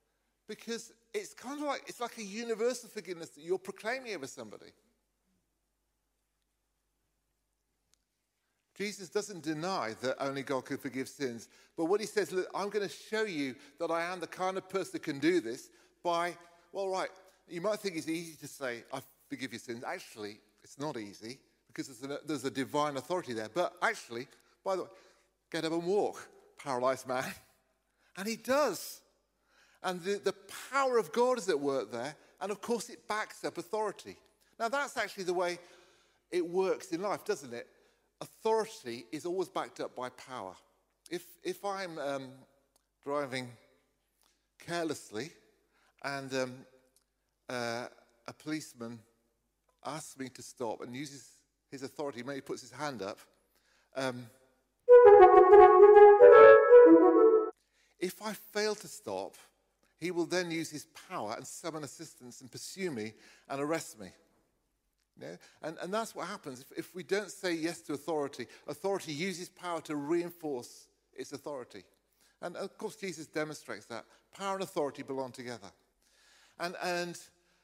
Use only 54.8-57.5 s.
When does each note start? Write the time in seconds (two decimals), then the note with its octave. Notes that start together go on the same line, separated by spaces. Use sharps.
54.89 B4
55.04 G#4
55.19 F#4
55.33 F#4
55.49 G#4
55.59 F#4
55.79 G#4
55.94 G#4
56.19 B4 D5
56.29 A4 C#5
56.70 B4
56.85 E4
57.00 F#4
57.15 A4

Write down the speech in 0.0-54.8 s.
Because it's kind of like, it's like a universal forgiveness that you're proclaiming over somebody. Jesus doesn't deny that only God can forgive sins. But what he says, look, I'm going to show you that I am the kind of person that can do this by, well, right, you might think it's easy to say, I forgive your sins. Actually, it's not easy because there's a, there's a divine authority there. But actually, by the way, get up and walk, paralyzed man. And he does. And the, the power of God is at work there. And of course, it backs up authority. Now, that's actually the way it works in life, doesn't it? Authority is always backed up by power. If, if I'm um, driving carelessly and um, uh, a policeman asks me to stop and uses his authority, maybe puts his hand up, um,